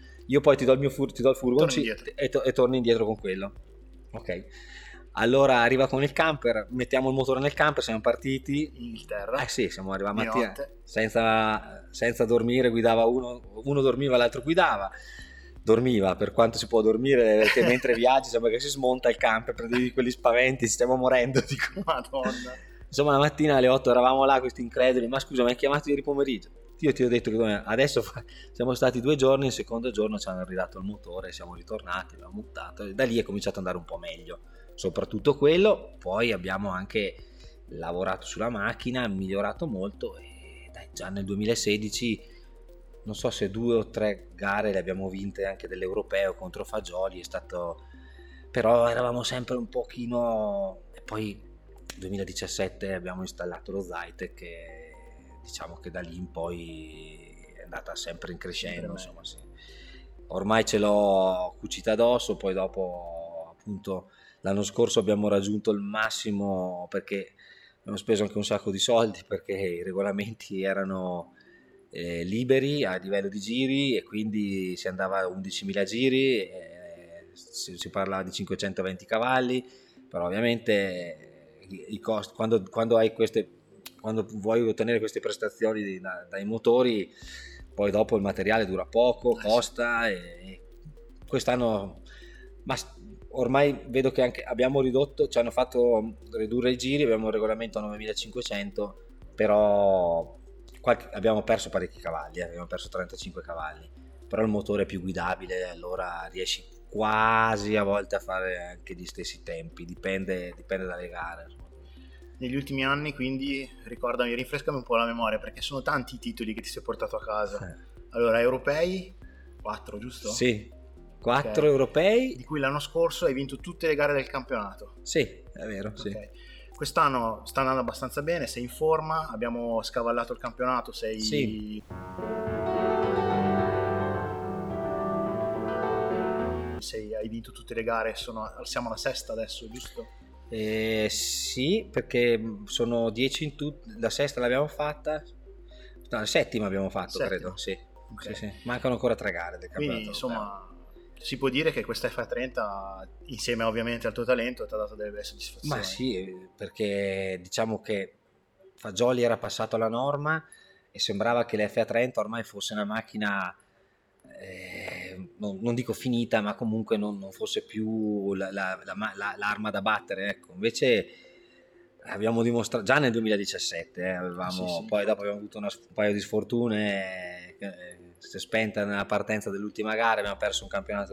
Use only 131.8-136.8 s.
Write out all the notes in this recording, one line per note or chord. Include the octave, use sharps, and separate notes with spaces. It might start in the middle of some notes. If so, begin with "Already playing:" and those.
F#2
F#3 A3
F#2
E4
F#4
F#3 A3 G4
A4
G2 G4 B4
F#4 A4
D3 G3 F#4 A4
E4 G4
G2 F#4 A4
G4 B4
D3 G3 G4 B4
A4 C5
F#2 F#4 A4
E3 G3
F#2 E4 G4
D4 F#4
E3 G3 D4
E4
A2 E4 G4
E4
F#3 A3 E4 G4
G4 B4
A2 F#4 A4
F#3 A3
E2